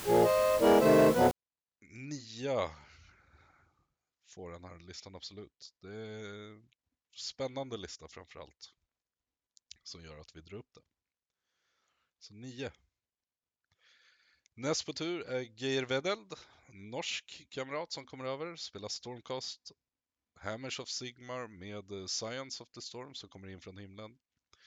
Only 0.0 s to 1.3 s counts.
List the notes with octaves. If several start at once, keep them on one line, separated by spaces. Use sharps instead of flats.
A#2 F3 G#4
C5 D#5
G#3 B3 E4 A#4 D5
C3 D#3 A3 C5 E5
F2 B2 F3 F#3 B3 B4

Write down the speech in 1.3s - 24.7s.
nia får den här listan absolut. Det är spännande lista framförallt. Som gör att vi drar upp det. Så 9. Näst på tur är Geir Vedeld, norsk kamrat som kommer över, spelar Stormcast Hammers of Sigmar med eh, Science of the Storm som kommer in från himlen.